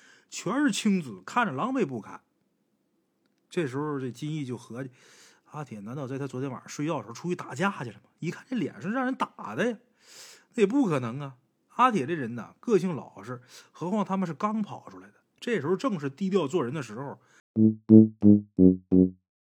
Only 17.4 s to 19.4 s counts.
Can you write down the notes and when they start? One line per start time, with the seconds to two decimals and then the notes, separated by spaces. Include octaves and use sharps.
17.57 A2
17.90 A2
18.23 G#2
18.58 F#2
18.92 F#2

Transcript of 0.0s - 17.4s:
全是青紫，看着狼狈不堪。这时候，这金义就合计：阿铁难道在他昨天晚上睡觉的时候出去打架去了吗？一看这脸是让人打的呀，那也不可能啊！阿铁这人呢，个性老实，何况他们是刚跑出来的，这时候正是低调做人的时候。